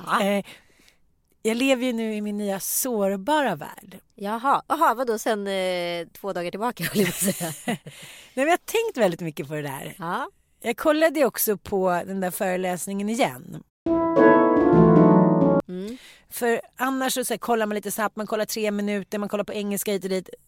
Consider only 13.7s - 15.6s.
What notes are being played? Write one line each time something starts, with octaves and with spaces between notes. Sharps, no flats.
E4
B3 D#4 E4 A4 B4 C#5
D4 F4
E3 A3 E4 F#4
F#3 D4 D#4
C#4